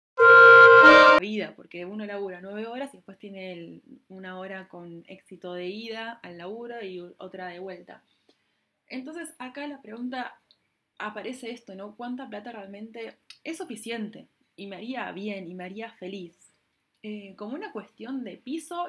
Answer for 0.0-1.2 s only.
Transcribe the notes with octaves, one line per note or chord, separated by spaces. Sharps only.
A#4 C5 F6
D#4 D5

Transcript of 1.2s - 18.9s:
vida, porque uno labura nueve horas y después tiene una hora con éxito de ida al laburo y otra de vuelta. Entonces acá la pregunta aparece esto, ¿no? ¿Cuánta plata realmente es suficiente? Y me haría bien y me haría feliz. Eh, como una cuestión de piso